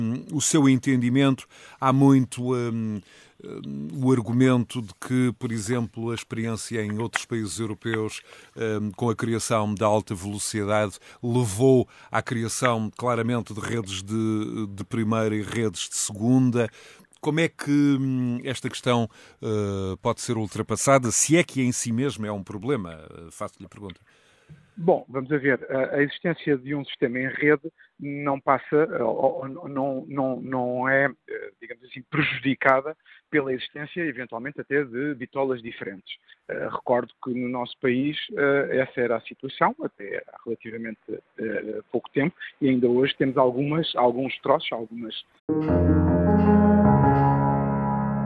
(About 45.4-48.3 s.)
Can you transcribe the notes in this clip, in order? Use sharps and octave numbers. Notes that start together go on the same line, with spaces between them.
D#3
F2
D#3
F2
G#3
G#3
G#3
C#2
C#3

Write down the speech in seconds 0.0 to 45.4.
o seu entendimento? Há muito o argumento de que, por exemplo, a experiência em outros países europeus um, com a criação da alta velocidade levou à criação claramente de redes de, de primeira e redes de segunda. Como é que hum, esta questão uh, pode ser ultrapassada, se é que em si mesmo é um problema? Faço-lhe a pergunta. Bom, vamos ver. A existência de um sistema em rede não passa, ou não, não, não é, eh, digamos assim, prejudicada pela existência, eventualmente, até de bitolas diferentes. Uh, recordo que no nosso país essa era a situação, até há relativamente pouco tempo, e ainda hoje temos algumas, alguns troços, algumas,